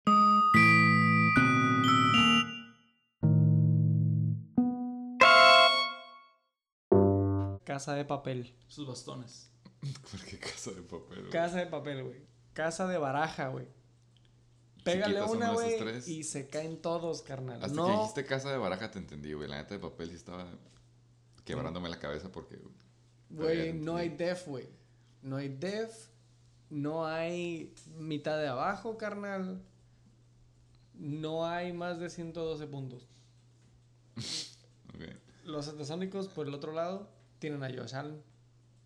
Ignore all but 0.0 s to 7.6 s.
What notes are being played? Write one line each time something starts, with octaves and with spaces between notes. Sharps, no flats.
G#3 D#6
A2 E3 B6 D7
D1 B2 C4 F#6
E6 G7
D#1 A#3 F7
A2 D#3
B3
C5 E5 F5 C#6
G2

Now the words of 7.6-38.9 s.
Casa de papel. Sus bastones. ¿Por qué casa de papel? güey? Casa de papel, güey. Casa de baraja, güey. Pégale una, güey, y se caen todos, carnal. Hasta no, que dijiste casa de baraja te entendí, güey. La neta de papel sí estaba quebrándome la cabeza porque... güey, no hay def, güey. No hay def. No hay mitad de abajo, carnal. No hay más de 112 puntos. Los satasónicos, por el otro lado, tienen a Josh Allen,